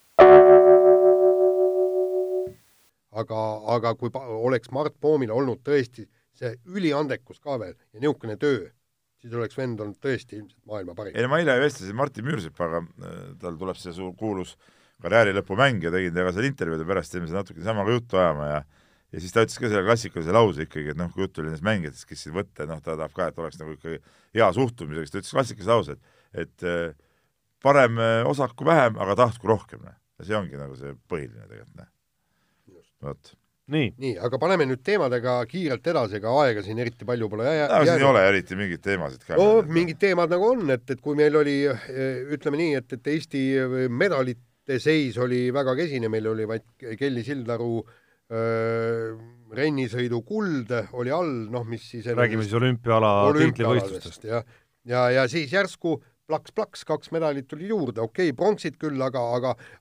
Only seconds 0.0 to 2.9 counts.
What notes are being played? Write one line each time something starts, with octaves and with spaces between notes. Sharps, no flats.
F#4 D5 E5